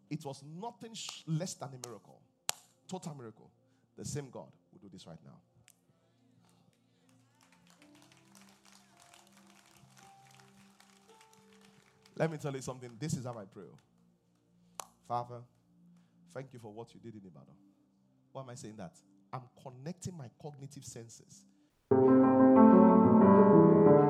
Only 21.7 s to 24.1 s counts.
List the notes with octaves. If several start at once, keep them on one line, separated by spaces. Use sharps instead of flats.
C3
C4
C4
C4
A3
F#3
A3
B2
G2
G#3
E3
G#3
D3